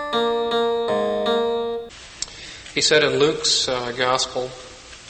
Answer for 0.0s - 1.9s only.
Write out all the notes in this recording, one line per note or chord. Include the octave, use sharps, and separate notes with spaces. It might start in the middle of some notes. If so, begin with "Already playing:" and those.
Already playing: D4
A#3
A#3
G#2
A#3